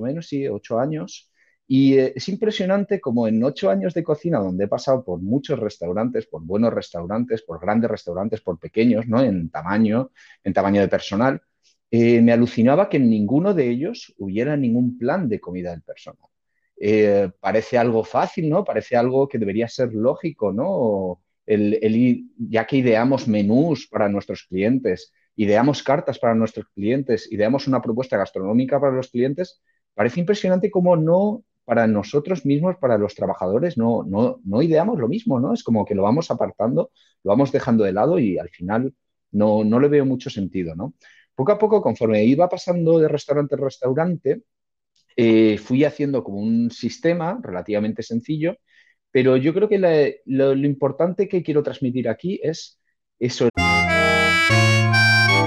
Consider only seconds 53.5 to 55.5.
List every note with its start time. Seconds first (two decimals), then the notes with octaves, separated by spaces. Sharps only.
53.57 F2 G#2 F4 G#4 F5
53.88 D#3 G#3 E4 E5
54.50 A2 F4 C#5
54.93 G5
55.28 E3 D4 G4 C#6